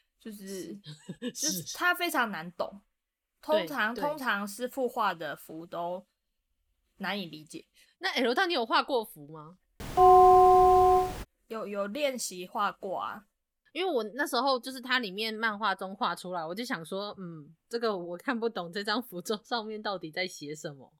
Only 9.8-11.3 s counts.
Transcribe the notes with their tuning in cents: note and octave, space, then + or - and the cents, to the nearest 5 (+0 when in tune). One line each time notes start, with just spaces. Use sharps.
F#4 +15 F#5 -15 C6 +0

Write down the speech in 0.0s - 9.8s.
就是，是就是他非常难懂。通常通常师傅画的符都难以理解。那 L 大，你有画过符吗？